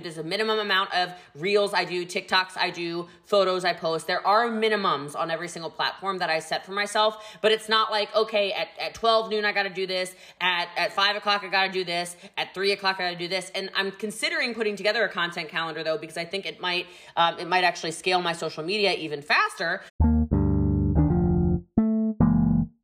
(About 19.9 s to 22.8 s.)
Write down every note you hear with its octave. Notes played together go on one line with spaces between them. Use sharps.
D#2 A#3
D2 G2
D2 D#3 E3 D4
F1 D2 F3
A3
F#1 E3 G#3 A#3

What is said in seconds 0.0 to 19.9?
There's a minimum amount of reels I do, TikToks I do, photos I post. There are minimums on every single platform that I set for myself, but it's not like, okay, at, at 12 noon I gotta do this, at, at 5 o'clock I gotta do this, at 3 o'clock I gotta do this. And I'm considering putting together a content calendar though, because I think it might, um, it might actually scale my social media even faster.